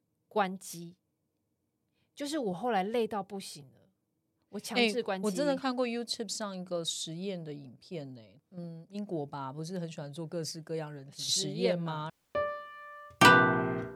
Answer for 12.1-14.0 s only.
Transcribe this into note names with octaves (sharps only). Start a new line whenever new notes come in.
D5
A#1 C3 F3 G4 B4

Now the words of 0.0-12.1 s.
关机，就是我后来累到不行了，我强哎制关机、我真的看过 YouTube 上一个实验的影片呢、嗯，英国吧，不是很喜欢做各式各样人体实实验吗？